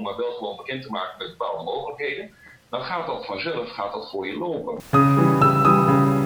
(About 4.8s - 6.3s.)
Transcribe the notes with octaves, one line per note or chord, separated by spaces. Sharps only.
C#3 D#6
E3 G3
C#3 E6
E3 G3 D#6
C#3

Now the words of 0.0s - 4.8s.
maar wel gewoon bekend te maken met bepaalde mogelijkheden, dan gaat dat vanzelf gaat dat voor je lopen.